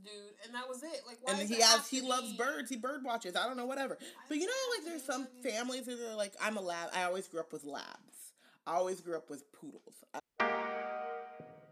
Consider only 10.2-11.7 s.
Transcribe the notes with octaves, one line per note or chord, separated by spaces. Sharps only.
G#3 A#3 G4 A#4 D#5 F#5